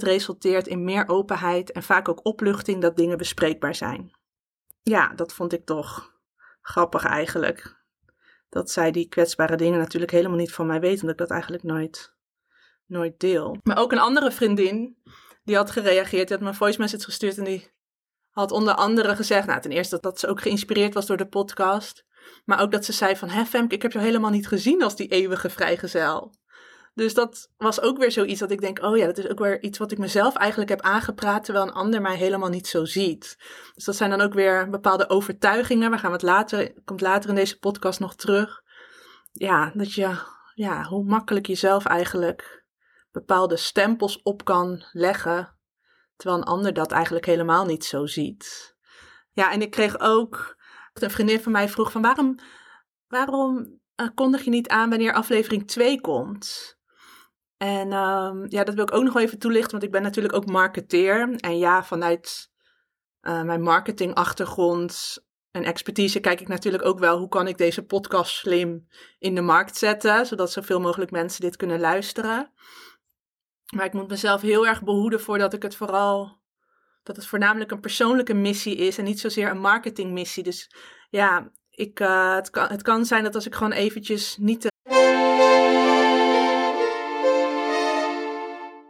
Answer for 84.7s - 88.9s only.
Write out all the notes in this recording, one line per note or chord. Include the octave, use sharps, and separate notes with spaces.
C4 F4 A4 C5
C5
D5
A#4
D4 F4 A4 A#4
C5
D#5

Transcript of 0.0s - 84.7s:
resulteert in meer openheid en vaak ook opluchting dat dingen bespreekbaar zijn. Ja, dat vond ik toch grappig eigenlijk. Dat zij die kwetsbare dingen natuurlijk helemaal niet van mij weten, omdat ik dat eigenlijk nooit, nooit deel. Maar ook een andere vriendin die had gereageerd. Die had me een voice message gestuurd en die had onder andere gezegd, nou ten eerste dat, ze ook geïnspireerd was door de podcast. Maar ook dat ze zei van, hè Femke, ik heb jou helemaal niet gezien als die eeuwige vrijgezel. Dus dat was ook weer zoiets dat ik denk, oh ja, dat is ook weer iets wat ik mezelf eigenlijk heb aangepraat, terwijl een ander mij helemaal niet zo ziet. Dus dat zijn dan ook weer bepaalde overtuigingen. We gaan het later, komt later in deze podcast nog terug. Ja, dat je, ja, hoe makkelijk jezelf eigenlijk bepaalde stempels op kan leggen, terwijl een ander dat eigenlijk helemaal niet zo ziet. Ja, en ik kreeg ook, een vriendin van mij vroeg van waarom, waarom uh, kondig je niet aan wanneer aflevering 2 komt? En um, ja, dat wil ik ook nog even toelichten, want ik ben natuurlijk ook marketeer. En ja, vanuit uh, mijn marketingachtergrond en expertise kijk ik natuurlijk ook wel hoe kan ik deze podcast slim in de markt zetten, zodat zoveel mogelijk mensen dit kunnen luisteren. Maar ik moet mezelf heel erg behoeden voordat ik het vooral. dat het voornamelijk een persoonlijke missie is en niet zozeer een marketingmissie. Dus ja, ik, uh, het, kan, het kan zijn dat als ik gewoon eventjes niet de